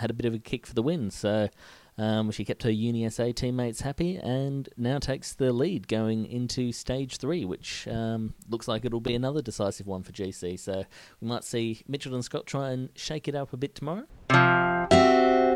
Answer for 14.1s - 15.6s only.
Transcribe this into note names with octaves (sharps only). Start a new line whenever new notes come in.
C3 F3
C4 F#4 G4 E5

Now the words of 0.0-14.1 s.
had a bit of a kick for the win. So um, she kept her UniSA teammates happy, and now takes the lead going into stage three, which um, looks like it'll be another decisive one for GC. So we might see Mitchelton-Scott try and shake it up a bit tomorrow.